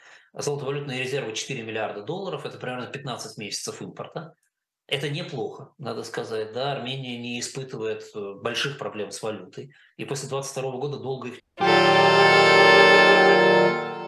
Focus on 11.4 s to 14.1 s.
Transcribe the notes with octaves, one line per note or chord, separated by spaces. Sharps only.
A#2 D#3 F#3 F4 G4 A4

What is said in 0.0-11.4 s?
Золотовалютные резервы 4 миллиарда долларов, это примерно 15 месяцев импорта. Это неплохо, надо сказать. Да, Армения не испытывает э, больших проблем с валютой, и после 2022 года долго их